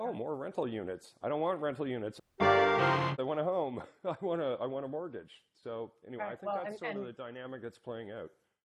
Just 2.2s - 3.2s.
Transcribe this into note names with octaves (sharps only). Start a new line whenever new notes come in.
G1 G4 A#4 D5 F5
C#3 F3 E4 C6